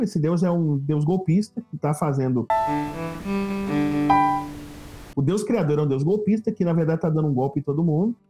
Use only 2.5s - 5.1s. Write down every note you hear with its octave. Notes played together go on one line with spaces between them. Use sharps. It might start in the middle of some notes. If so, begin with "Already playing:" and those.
Already playing: E5 A5
D3
E3
G3
D3
G5 B5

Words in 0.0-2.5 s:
esse Deus é um Deus golpista, que está fazendo.